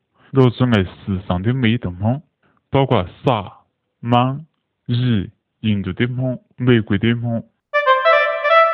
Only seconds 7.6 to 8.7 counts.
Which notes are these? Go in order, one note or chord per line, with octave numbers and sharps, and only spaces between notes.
D5
C5
E5
D5
D5
E5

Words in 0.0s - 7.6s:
老子爱世上的每一道梦，包括傻、莽、日。印度的梦，美国的梦，